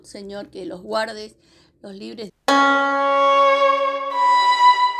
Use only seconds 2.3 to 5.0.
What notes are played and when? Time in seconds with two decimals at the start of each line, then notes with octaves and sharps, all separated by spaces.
2.48 C#4
2.97 C#5
4.15 B5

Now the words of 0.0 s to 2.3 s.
Señor, que los guardes, los libres